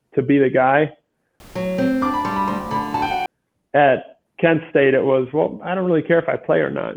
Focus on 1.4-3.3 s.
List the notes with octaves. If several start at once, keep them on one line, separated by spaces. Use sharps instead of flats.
F#3
C4
D4 D6
B5
G3 C6
B5
D2 C6
D3 B5
F#4 A5
G5
F#5